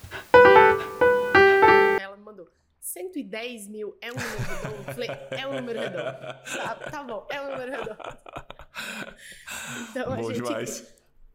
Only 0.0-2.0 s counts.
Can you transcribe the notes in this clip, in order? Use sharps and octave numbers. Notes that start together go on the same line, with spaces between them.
B4
G4
A4
B4
G4
A4
G4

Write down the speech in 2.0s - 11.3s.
Aí ela me mandou, 110 mil é um número redondo? Falei, é um número redondo. Tá, tá bom, é um número redondo. Então, bom a gente, demais.